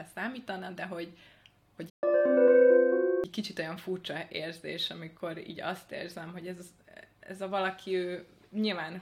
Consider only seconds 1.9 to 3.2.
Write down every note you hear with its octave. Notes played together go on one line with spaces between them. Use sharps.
F4 D5
C5
C4 C5
B4
C4 C5
F4
F#4